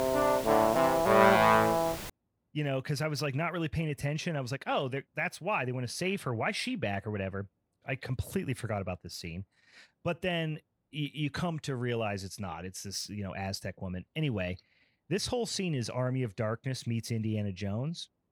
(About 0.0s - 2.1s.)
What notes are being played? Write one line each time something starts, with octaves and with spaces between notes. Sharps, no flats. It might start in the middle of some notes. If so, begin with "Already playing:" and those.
Already playing: C3
D4
A2 D3
C3 E3
A2 G3
E3